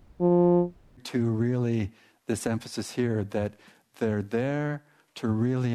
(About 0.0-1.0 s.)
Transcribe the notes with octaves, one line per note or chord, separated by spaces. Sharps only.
F3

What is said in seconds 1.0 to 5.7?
to really this emphasis here that they're there to really